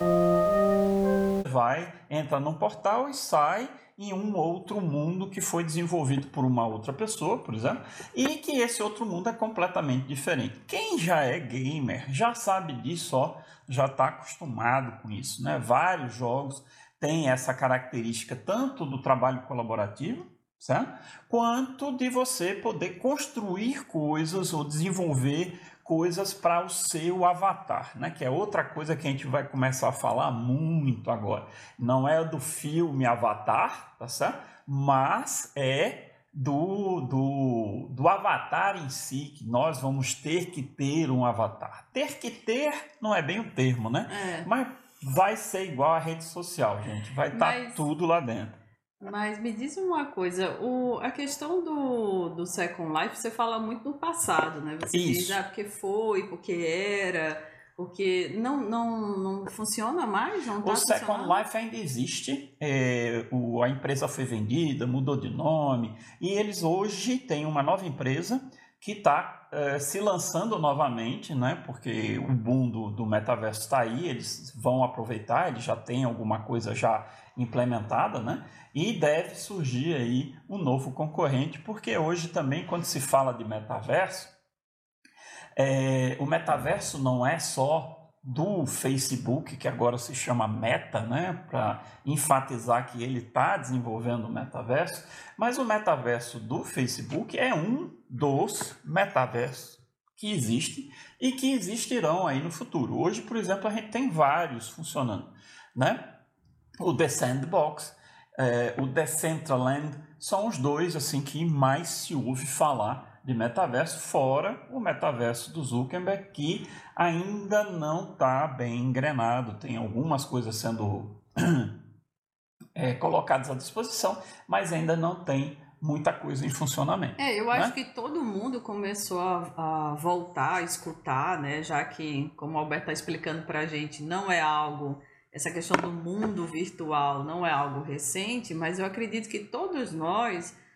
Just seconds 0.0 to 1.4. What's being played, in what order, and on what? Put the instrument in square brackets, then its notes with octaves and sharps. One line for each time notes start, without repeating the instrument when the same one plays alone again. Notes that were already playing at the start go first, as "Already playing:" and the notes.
Already playing: [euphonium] F3 [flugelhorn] D#5
[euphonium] G3
[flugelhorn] C5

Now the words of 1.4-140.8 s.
vai, entra num portal e sai em um outro mundo que foi desenvolvido por uma outra pessoa, por exemplo, e que esse outro mundo é completamente diferente. Quem já é gamer já sabe disso, ó, já está acostumado com isso, né? Vários jogos têm essa característica tanto do trabalho colaborativo certo? Quanto de você poder construir coisas ou desenvolver coisas para o seu avatar, né? Que é outra coisa que a gente vai começar a falar muito agora. Não é do filme Avatar, tá certo? Mas é do, do, do avatar em si, que nós vamos ter que ter um avatar. Ter que ter não é bem o termo, né? É. Mas vai ser igual a rede social, gente. Vai estar tá Mas... tudo lá dentro. Mas me diz uma coisa, o, a questão do, do Second Life, você fala muito do passado, né? Você Isso. diz, ah, porque foi, porque era, porque não, não, não funciona mais, não tá O Second Life ainda existe, é, o, a empresa foi vendida, mudou de nome, e eles hoje têm uma nova empresa que está é, se lançando novamente, né? Porque o boom do, do metaverso está aí, eles vão aproveitar, eles já têm alguma coisa já implementada, né? E deve surgir aí um novo concorrente, porque hoje também quando se fala de metaverso, é, o metaverso não é só do Facebook, que agora se chama Meta, né, para enfatizar que ele está desenvolvendo o metaverso, mas o metaverso do Facebook é um dos metaversos que existem e que existirão aí no futuro. Hoje, por exemplo, a gente tem vários funcionando, né? O The Sandbox, é, o Decentraland, são os dois assim que mais se ouve falar de metaverso, fora o metaverso do Zuckerberg, que ainda não está bem engrenado. Tem algumas coisas sendo é, colocadas à disposição, mas ainda não tem muita coisa em funcionamento. É, eu acho né? que todo mundo começou a, a, voltar a escutar, né? Já que, como o Alberto está explicando para a gente, não é algo essa questão do mundo virtual não é algo recente, mas eu acredito que todos nós